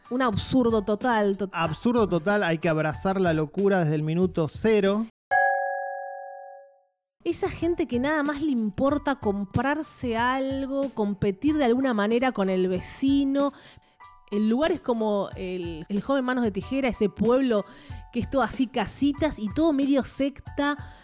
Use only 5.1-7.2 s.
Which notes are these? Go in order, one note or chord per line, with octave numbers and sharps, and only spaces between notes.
C#5 F#5 G5 G#6